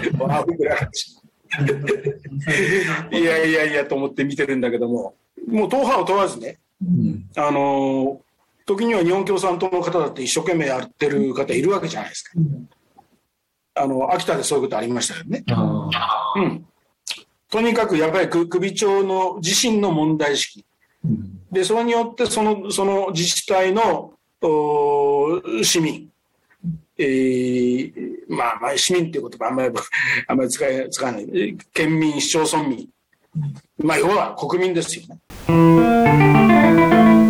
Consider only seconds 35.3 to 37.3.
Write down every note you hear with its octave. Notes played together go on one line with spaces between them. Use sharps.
E3
A#3
D3 A4
G4
A3 G4
F4
D4
E3 E4
E4
A3 F4
E4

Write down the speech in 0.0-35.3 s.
を仰ぐぐらい。いやいやいやと思って見てるんだけども、もう党派を問わずね、うん、あの、時には日本共産党の方だって一生懸命やってる方いるわけじゃないですか。うん、あの、秋田でそういうことありましたよね。うん。とにかくやっぱり首長の自身の問題意識。で、それによってその、その自治体の市民、えー、まあ、まあ、市民っていう言葉あんまり、あんまり使い、使わない。県民、市町村民。まあ、要は国民ですよね。